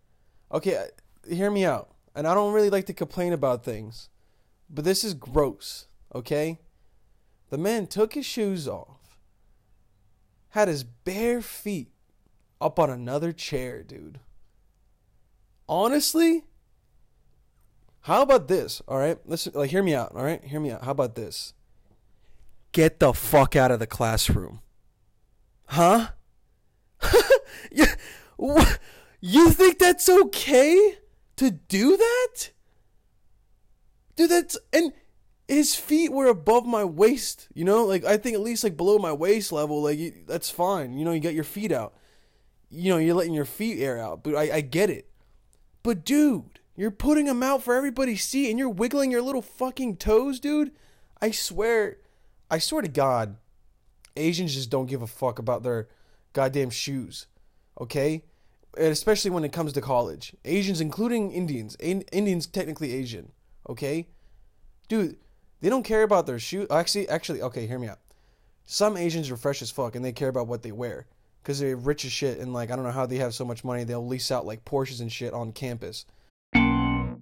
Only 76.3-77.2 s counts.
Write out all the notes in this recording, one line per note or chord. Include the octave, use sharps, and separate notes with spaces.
B1 A#3 C#4 F#5 G5 A5 C6